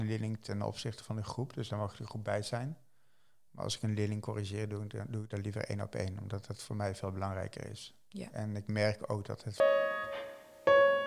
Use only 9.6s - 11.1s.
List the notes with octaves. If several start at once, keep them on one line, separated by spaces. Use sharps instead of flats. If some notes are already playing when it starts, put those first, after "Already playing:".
Already playing: C#5 D#5
C#5